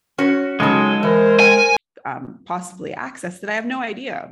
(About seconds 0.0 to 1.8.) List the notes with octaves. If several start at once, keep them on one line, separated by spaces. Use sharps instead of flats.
C#4 F#4 C#5
C#3 F#3 G#3 D#4 A4
E3 A#4 C5
G5 G#5